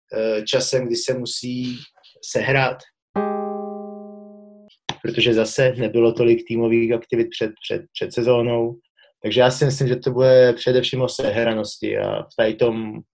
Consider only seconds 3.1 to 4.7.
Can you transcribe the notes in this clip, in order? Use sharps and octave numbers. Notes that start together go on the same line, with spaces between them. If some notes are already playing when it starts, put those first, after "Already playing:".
G#3 G4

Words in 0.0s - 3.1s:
časem, kdy se musí sehrát,